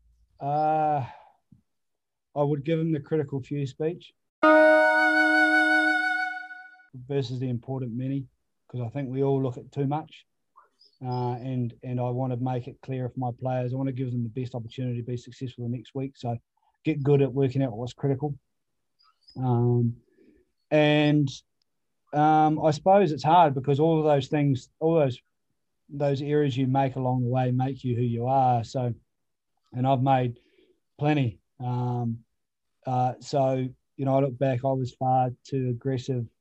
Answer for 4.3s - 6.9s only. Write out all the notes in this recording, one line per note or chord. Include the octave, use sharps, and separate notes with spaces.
D#4 F#5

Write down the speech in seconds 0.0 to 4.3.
uh, I would give him the critical few speech